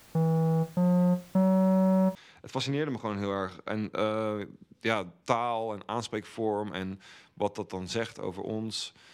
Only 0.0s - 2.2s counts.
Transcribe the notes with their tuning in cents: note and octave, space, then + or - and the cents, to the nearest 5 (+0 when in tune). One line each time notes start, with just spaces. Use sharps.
E3 -30
F3 +40
F#3 +35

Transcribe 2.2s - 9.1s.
Het fascineerde me gewoon heel erg. En eh, ja, taal en aanspreekvorm en wat dat dan zegt over ons.